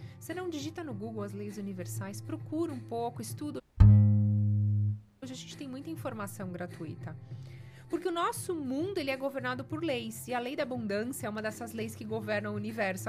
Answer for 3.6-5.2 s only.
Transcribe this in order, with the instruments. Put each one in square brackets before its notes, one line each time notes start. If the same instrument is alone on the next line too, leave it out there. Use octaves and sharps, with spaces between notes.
[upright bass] G#2